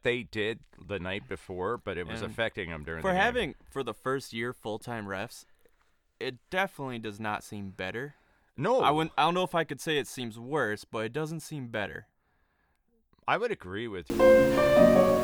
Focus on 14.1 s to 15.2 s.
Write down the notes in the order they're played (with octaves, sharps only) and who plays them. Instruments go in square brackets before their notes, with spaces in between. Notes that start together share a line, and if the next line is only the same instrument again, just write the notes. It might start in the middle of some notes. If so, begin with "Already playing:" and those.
Already playing: [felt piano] A3 C#4 F4 A#4
[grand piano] C5
[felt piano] C#3
[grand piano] D5
[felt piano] F#3 A#3 [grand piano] D#5
[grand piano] C#5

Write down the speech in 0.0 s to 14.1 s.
they did the night before, but it was affecting them during for the having for the first year full time refs, it definitely does not seem better. no. I wouldn't. I don't know if I could say it seems worse, but it doesn't seem better. I would agree with